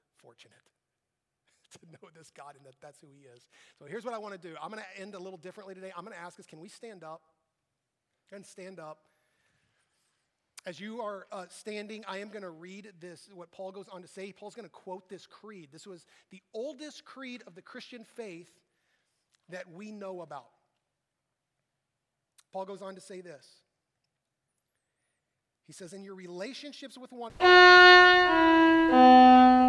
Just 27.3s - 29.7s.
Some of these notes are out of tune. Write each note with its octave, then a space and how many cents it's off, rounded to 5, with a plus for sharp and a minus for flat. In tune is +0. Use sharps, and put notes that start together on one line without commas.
F#4 -45
E4 -15
B3 +45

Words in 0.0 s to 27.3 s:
fortunate to know this God and that that's who He is. So here's what I want to do. I'm going to end a little differently today. I'm going to ask us, can we stand up? And stand up. As you are uh, standing, I am going to read this, what Paul goes on to say. Paul's going to quote this creed. This was the oldest creed of the Christian faith that we know about. Paul goes on to say this he says, in your relationships with one